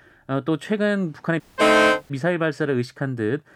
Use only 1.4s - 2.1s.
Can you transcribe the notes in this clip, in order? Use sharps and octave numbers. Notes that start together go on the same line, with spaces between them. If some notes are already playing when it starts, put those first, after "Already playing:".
D3 A3 C4 D#4 C5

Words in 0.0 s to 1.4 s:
어, 또 최근 북한의